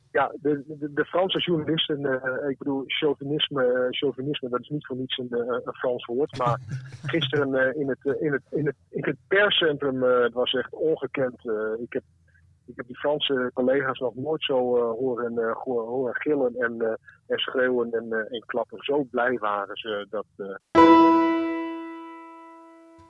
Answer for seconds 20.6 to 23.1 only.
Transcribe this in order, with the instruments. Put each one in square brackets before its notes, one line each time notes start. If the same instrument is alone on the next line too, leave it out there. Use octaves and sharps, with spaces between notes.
[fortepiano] E4 B4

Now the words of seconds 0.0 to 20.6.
Ja, de, de, de Franse journalisten, eh, ik bedoel, chauvinisme, eh, chauvinisme, dat is niet voor niets een, eh, een Frans woord. Maar gisteren in, het, in, het, in, het, in het perscentrum, het was echt ongekend. Ik, heb, ik heb die Franse collega's nog nooit zo horen, horen gillen en, en schreeuwen en, en klappen. Zo blij waren ze dat,